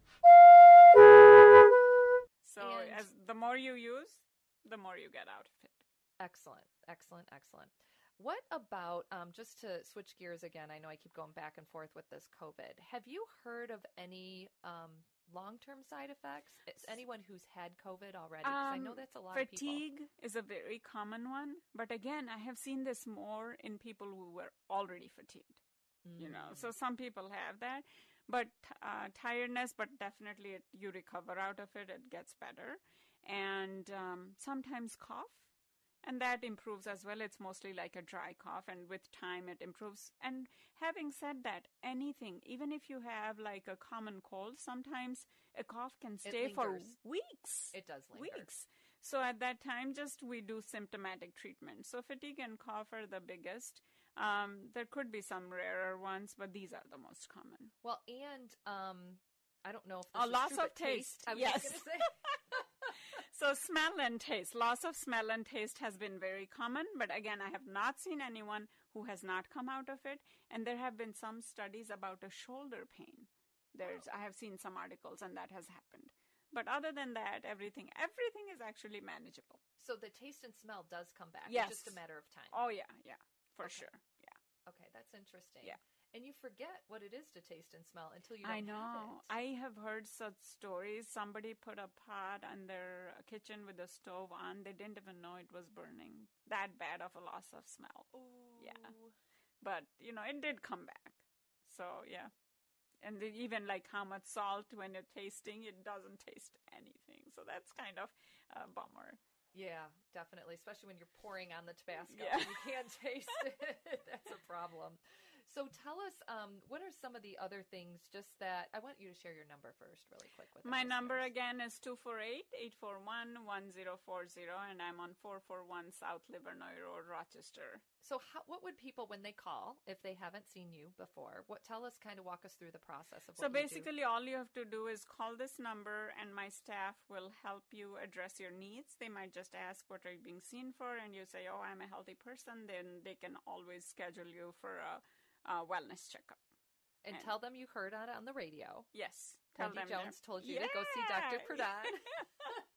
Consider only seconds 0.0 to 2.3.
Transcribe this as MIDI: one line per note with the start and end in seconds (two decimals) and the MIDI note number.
0.24 0.93 77
0.94 1.66 68
0.94 1.66 71
1.70 2.15 71